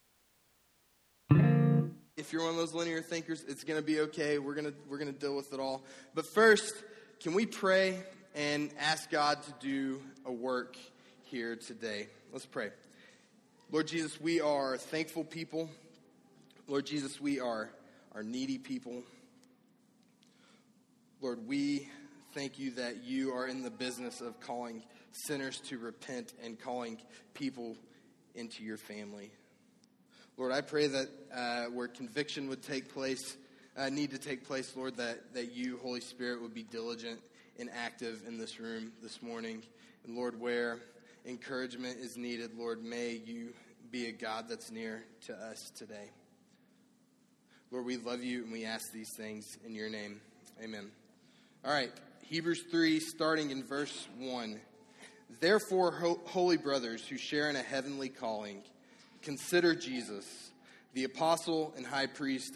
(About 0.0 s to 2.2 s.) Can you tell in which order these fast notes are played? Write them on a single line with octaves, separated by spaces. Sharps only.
D3 F3 G#3 A#3